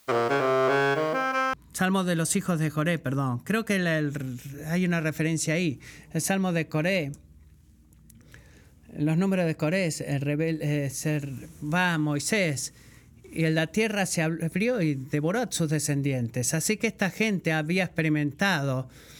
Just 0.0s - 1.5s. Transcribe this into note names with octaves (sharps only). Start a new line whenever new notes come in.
C3
A#2
C#3
C3
C#3
D#3
C4
C4